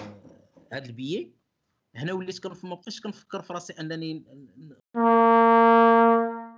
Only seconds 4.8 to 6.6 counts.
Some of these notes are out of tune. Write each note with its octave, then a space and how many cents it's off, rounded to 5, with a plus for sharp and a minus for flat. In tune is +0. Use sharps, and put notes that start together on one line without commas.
A#3 -25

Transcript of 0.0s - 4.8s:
هاد البيي هنا وليت ما بقيتش كنفكر في راسي انني